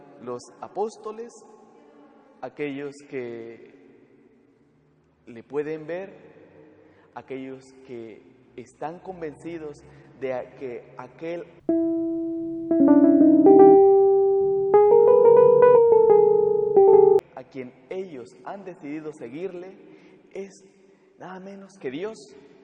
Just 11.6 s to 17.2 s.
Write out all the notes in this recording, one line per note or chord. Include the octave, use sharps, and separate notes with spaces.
E4
E4
C#4
D4
E4
D#4
G4
G4
G#4
A#4
B4
A#4
B4
B4
A#4
A4
G#4
G4
A4
G#4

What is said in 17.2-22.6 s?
a quien ellos han decidido seguirle es nada menos que Dios,